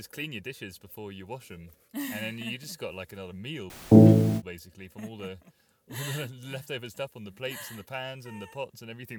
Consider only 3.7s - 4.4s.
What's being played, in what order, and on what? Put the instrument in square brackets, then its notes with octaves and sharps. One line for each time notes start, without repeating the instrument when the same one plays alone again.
[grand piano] A2 E3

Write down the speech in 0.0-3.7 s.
just clean your dishes before you wash them, and then you just got like another meal